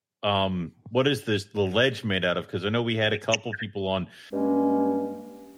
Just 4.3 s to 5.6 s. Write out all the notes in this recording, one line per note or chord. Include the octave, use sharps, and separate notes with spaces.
G2 G#3 A#3 C#4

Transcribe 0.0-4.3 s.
um what is this the ledge made out of? Because I know we had a couple people on